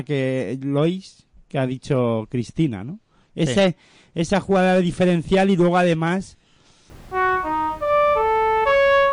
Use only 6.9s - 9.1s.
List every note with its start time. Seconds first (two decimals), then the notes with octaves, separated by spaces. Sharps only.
7.13 F#4
7.44 D#4
7.82 D5
8.16 A4
8.66 C#5